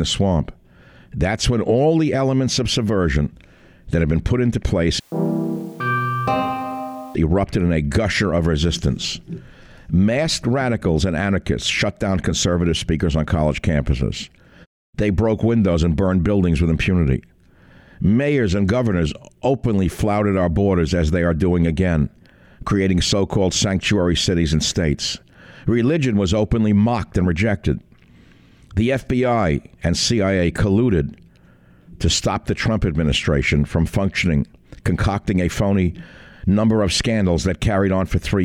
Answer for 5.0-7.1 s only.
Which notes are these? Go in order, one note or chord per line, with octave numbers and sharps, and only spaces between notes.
E3 G3 A#3
B2 D6 G6
C4 D#5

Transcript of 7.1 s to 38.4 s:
erupted in a gusher of resistance. Masked radicals and anarchists shut down conservative speakers on college campuses. They broke windows and burned buildings with impunity. Mayors and governors openly flouted our borders as they are doing again, creating so called sanctuary cities and states. Religion was openly mocked and rejected. The FBI and CIA colluded to stop the Trump administration from functioning, concocting a phony number of scandals that carried on for three